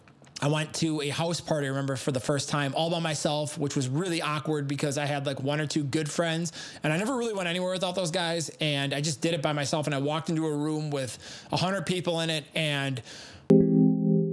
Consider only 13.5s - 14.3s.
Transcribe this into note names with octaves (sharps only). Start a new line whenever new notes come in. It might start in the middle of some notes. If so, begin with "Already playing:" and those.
Already playing: E3 G#3 C4 G4
E3